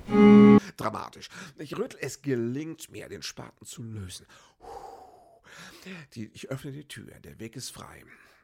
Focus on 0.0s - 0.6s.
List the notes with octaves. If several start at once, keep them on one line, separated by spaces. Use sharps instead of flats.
B2 G#3 A#3 C#4 G#4